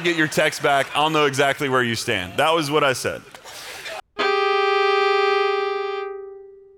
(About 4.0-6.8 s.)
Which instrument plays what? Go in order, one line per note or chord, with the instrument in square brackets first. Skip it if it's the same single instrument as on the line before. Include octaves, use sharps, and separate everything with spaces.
[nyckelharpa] G4 G#4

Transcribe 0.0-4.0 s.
get your text back, I'll know exactly where you stand. That was what I said.